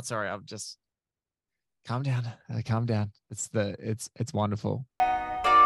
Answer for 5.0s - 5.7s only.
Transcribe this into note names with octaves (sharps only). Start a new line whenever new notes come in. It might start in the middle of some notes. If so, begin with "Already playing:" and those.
Already playing: B3 D#4 F#4 D#5
A#3 D#4 F#4 D5